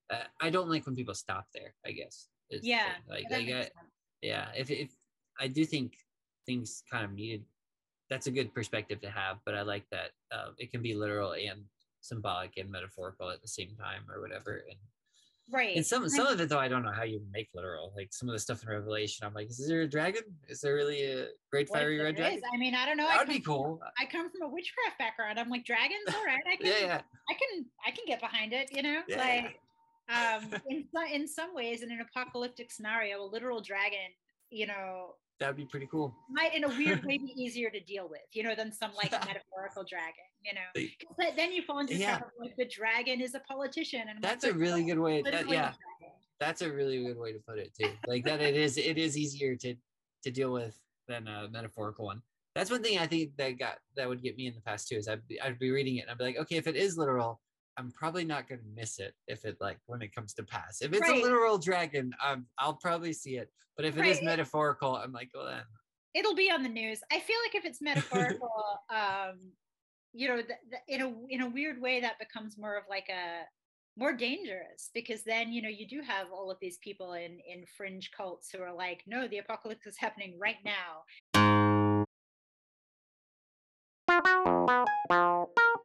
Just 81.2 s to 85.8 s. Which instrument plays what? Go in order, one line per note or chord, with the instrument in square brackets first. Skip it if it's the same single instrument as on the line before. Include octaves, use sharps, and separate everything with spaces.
[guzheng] G#2
[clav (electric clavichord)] F4
F#4
F2
B3
G#5
F3
A#4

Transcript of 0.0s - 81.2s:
i don't like when people stop there i guess yeah like, like I, yeah if, if i do think things kind of needed that's a good perspective to have but i like that uh, it can be literal and symbolic and metaphorical at the same time or whatever. And right. and some some of it though i don't know how you make literal like some of the stuff in revelation i'm like is there a dragon? Is there really a great fiery red dragon? is. i mean i don't know. That would be cool. From, i come from a witchcraft background. I'm like dragons? All right. I can yeah, yeah. i can i can get behind it you know? Yeah. like um in, in some ways in an apocalyptic scenario a literal dragon you know that'd be pretty cool. Might in a weird way be easier to deal with, you know, than some like metaphorical dragon, you know. But then you fall into yeah. like the dragon is a politician, and that's a really good way. That, yeah, that's a really good way to put it too. Like that, it is it is easier to to deal with than a metaphorical one. That's one thing I think that got that would get me in the past too. Is I'd be, I'd be reading it and I'd be like, okay, if it is literal, I'm probably not going to miss it if it like when it comes to pass. If it's right. a literal dragon, um, I'll probably see it. But if it right. is metaphorical, I'm like, well then. It'll be on the news. I feel like if it's metaphorical, um, you know, in a in a weird way, that becomes more of like a more dangerous because then you know you do have all of these people in in fringe cults who are like no the apocalypse is happening right now